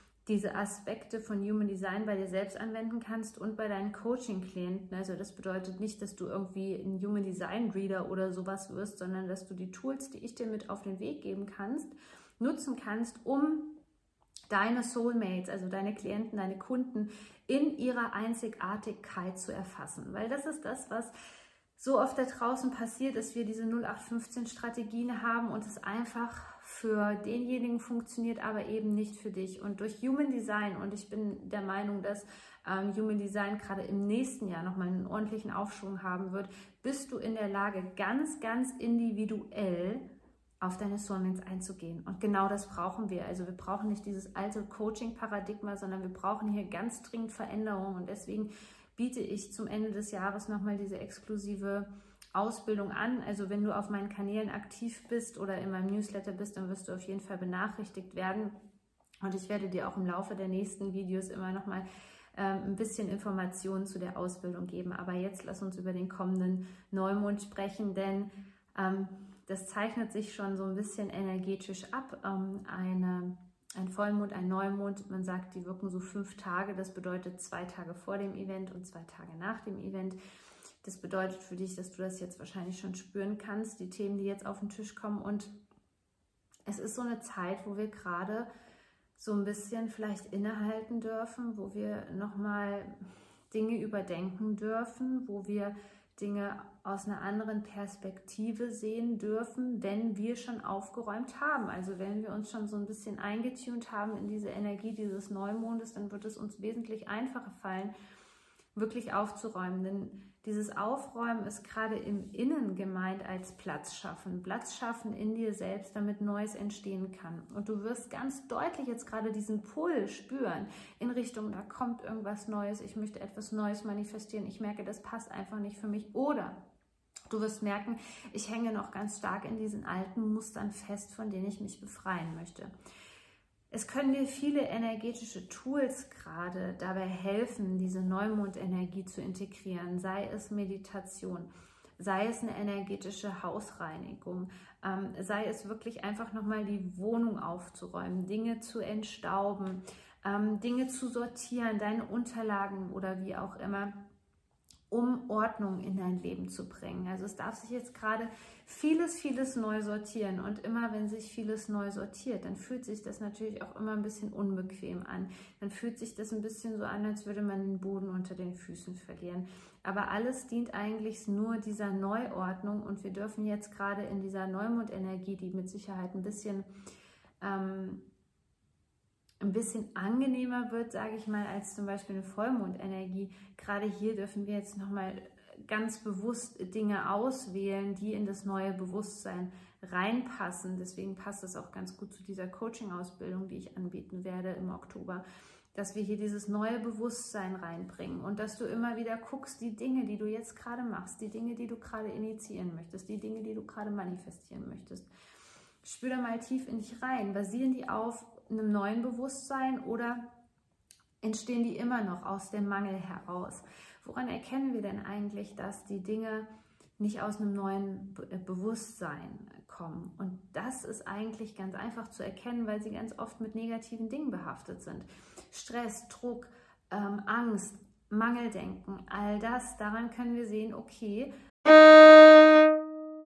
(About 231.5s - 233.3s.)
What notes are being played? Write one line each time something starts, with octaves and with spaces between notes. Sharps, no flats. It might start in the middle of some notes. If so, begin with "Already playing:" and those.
D#4